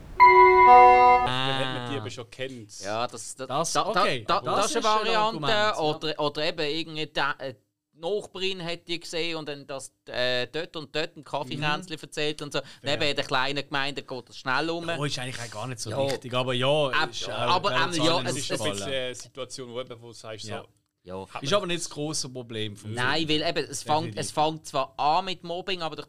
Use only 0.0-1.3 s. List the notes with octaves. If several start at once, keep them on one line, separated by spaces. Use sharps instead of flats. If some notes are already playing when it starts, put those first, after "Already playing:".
F#4 B5 C7
B3